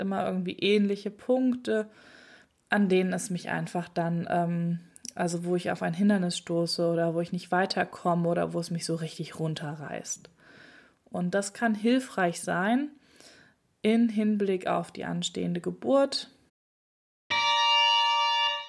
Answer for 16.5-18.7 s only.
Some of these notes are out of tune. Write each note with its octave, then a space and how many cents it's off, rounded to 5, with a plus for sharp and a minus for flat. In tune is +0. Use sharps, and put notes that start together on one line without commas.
D5 -15 A#5 +5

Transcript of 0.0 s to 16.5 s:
immer irgendwie ähnliche Punkte, an denen es mich einfach dann, ähm, also wo ich auf ein Hindernis stoße oder wo ich nicht weiterkomme oder wo es mich so richtig runterreißt. Und das kann hilfreich sein in Hinblick auf die anstehende Geburt,